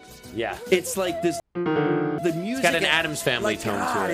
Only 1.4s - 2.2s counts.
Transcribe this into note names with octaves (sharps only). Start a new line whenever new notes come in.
F3
D#3
D3
F3